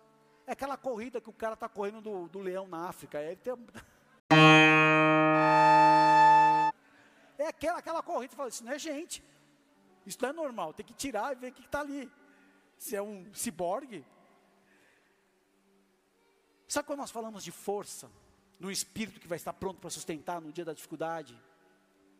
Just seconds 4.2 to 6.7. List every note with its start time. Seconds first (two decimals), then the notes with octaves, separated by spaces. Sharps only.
4.31 D#3
5.39 A5